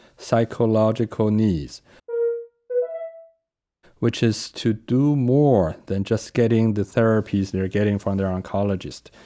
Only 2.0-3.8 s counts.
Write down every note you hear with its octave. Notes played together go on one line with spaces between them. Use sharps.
A#4
B4
E5
E5